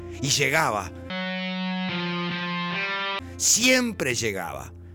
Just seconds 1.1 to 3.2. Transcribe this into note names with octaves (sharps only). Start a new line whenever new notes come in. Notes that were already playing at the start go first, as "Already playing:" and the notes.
Already playing: F#3
F3
F3
G3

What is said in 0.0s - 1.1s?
Y llegaba,